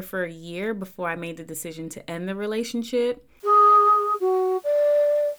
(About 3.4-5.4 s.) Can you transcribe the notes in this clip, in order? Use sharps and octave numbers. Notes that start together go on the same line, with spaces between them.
G#4
F#4
D5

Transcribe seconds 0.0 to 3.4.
for a year before I made the decision to end the relationship,